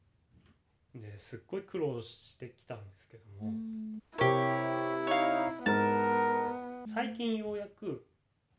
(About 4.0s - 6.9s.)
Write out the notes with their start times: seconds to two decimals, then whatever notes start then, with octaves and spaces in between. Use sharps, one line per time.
4.18 C3 E4 G4 A#4 C#5
5.07 D#4 C#5 F5
5.66 G#2 B3 A#4 A5